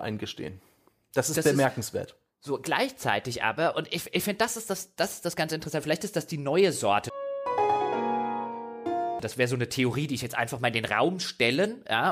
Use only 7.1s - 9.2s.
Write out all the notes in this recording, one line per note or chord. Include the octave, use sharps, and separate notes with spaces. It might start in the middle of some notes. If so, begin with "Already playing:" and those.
Already playing: C#5
B4 B5
G#4 G#5
G#4 G#5
F#4 F#5
A#3 A#4
F4